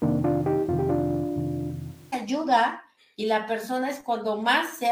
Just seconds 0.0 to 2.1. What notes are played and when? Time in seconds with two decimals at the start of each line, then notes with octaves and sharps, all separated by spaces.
0.02 F2 C3 D#3 A#3 D4
0.24 D4 F4
0.46 D#4 G4
0.68 F2 C3 D#3 F4
0.79 G4
0.89 D4 F4
1.36 F2 C3 D#3